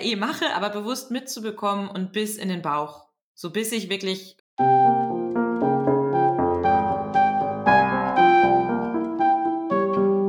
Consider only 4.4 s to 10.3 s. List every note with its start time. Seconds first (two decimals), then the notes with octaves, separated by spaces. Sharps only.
4.59 C3 G5
4.85 A#3
5.10 F3
5.35 A#3
5.62 C#3 G5
5.87 C#3
6.13 F3 G5
6.38 F2
6.64 G#1 G5
6.90 G#1
7.15 G#1 G5
7.41 G#1
7.66 C2 G#5
7.92 C4
8.17 F3 G5
8.43 C2
8.69 A#3
8.94 E4
9.19 E4 G5
9.45 E4
9.71 G3 C#5
9.97 G3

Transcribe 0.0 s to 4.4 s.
eh mache, aber bewusst mitzubekommen und bis in den Bauch. So bis ich wirklich